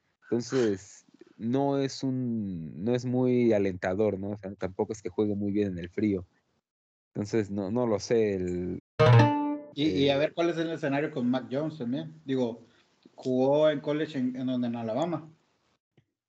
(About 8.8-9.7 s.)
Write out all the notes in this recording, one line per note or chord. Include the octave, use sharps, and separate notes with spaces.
D#3
B2
A#2
D4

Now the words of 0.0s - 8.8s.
Entonces, no es un, no es muy alentador, ¿no? O sea, tampoco es que juegue muy bien en el frío. Entonces, no, no lo sé. El,